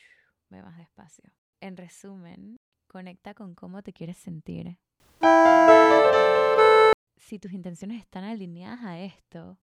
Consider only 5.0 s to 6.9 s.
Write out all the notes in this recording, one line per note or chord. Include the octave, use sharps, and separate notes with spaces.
E4 G5
F5
A4 E5
D5
C5
A4 D5
C5
A4 B4